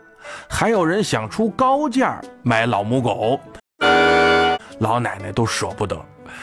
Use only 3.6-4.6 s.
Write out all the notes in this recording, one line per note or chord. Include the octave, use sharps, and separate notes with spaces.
E2 D4 D#4 A#4 D5 F#5